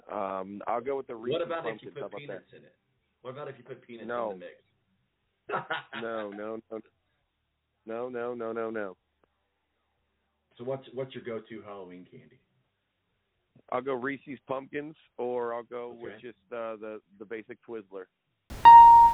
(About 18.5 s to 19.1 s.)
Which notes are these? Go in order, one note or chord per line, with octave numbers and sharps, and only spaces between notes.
A#5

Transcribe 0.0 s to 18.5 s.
Um, I'll go with the Reese's What about if you put peanuts in it? What about if you put peanuts No. in the mix? no, no, no, no, no, no, no, no. So what's what's your go-to Halloween candy? I'll go Reese's Pumpkins, or I'll go with just uh, the the basic Twizzler.